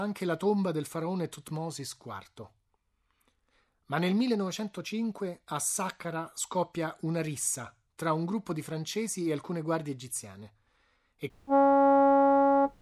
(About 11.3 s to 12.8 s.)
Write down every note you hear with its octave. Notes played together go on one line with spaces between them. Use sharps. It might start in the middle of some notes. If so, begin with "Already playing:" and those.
C#4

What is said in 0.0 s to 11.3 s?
anche la tomba del faraone Tutmosis IV. Ma nel 1905 a Saqqara scoppia una rissa tra un gruppo di francesi e alcune guardie egiziane e